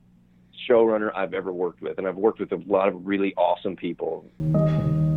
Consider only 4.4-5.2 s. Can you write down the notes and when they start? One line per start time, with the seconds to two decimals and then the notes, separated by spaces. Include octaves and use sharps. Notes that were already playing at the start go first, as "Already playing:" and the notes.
Already playing: D#2
4.54 G3 D#5
4.78 D#2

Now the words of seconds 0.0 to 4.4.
showrunner I've ever worked with, and I've worked with a lot of really awesome people,